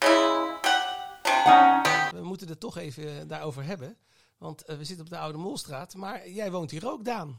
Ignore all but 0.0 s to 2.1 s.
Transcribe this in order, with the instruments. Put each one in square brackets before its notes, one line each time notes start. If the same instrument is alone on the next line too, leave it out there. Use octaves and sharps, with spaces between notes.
[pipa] C#3 G#3 E4
G4 F#5
C3 D4
[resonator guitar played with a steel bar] C#4 D#4 F#5
[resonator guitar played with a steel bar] D#3 [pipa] B3 G4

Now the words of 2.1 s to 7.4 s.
eh, we moeten het toch even eh, daarover hebben. Want eh, we zitten op de Oude Molstraat, maar jij woont hier ook, Daan.